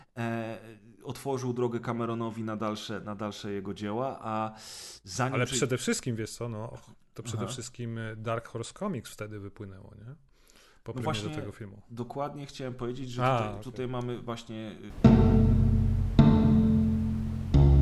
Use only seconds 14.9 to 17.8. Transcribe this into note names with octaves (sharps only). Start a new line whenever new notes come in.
F#1 D#2 B2 A3
F1 D3 A3
C#2